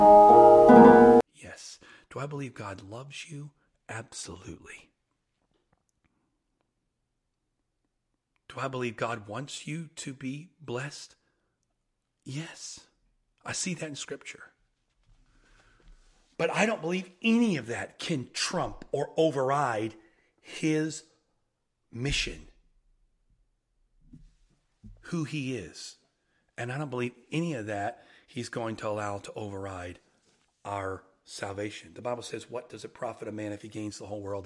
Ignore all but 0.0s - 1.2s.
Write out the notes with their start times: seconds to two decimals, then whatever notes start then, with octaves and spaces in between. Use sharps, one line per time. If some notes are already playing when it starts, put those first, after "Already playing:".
Already playing: G#3 D#4
0.29 A#2
0.68 A#2 B3
0.76 A#3
0.84 B3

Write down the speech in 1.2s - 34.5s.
Yes. Do I believe God loves you? Absolutely. Do I believe God wants you to be blessed? Yes. I see that in Scripture. But I don't believe any of that can trump or override his mission, who he is. And I don't believe any of that he's going to allow to override our salvation. The Bible says, What does it profit a man if he gains the whole world